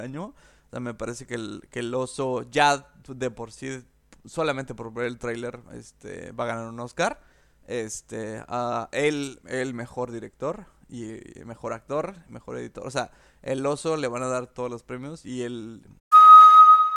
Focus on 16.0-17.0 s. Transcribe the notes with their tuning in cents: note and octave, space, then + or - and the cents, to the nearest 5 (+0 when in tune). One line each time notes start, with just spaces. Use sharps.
D#6 +20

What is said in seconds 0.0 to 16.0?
año. O sea, me parece que el, que el oso ya de por sí, solamente por ver el tráiler, este, va a ganar un Oscar. Este, a él, el mejor director y mejor actor, mejor editor. O sea, el oso le van a dar todos los premios y el